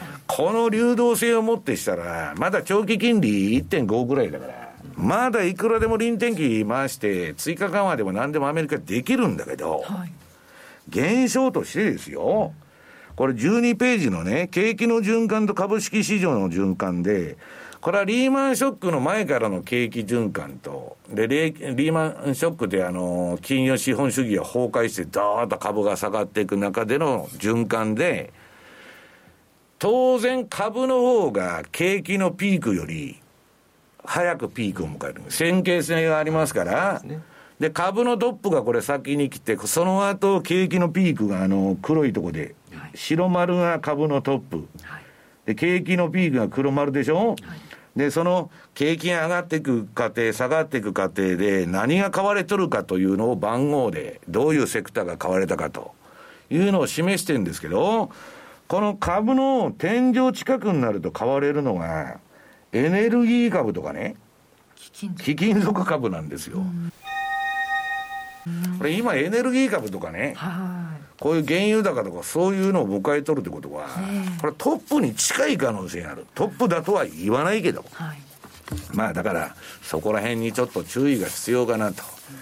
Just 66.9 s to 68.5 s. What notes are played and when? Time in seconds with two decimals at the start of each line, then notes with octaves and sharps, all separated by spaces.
67.03 G5 D#6 A#6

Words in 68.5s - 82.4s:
これ今エネルギー株とかね、こういう原油高とかそういうのを迎え取るってことは、これトップに近い可能性がある。トップだとは言わないけど。はい、まあだから、そこら辺にちょっと注意が必要かなと